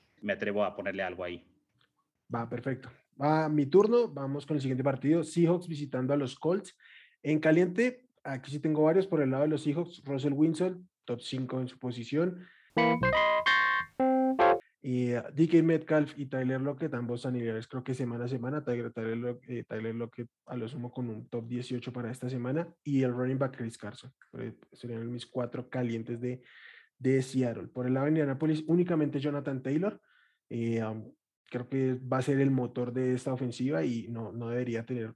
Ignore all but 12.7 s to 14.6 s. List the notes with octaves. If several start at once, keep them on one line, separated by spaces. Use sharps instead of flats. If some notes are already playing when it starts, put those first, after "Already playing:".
E3 A#3 B5 C#7
B1 C5 C7
D#5 B5 C6
C6 C#6 G6 A6 A#6 C7
C4
F4 G4 A4 C5 C#5 F5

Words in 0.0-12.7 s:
me atrevo a ponerle algo ahí. Va, perfecto. Va mi turno. Vamos con el siguiente partido. Seahawks visitando a los Colts. En caliente, aquí sí tengo varios por el lado de los Seahawks. Russell Wilson, top 5 en su posición.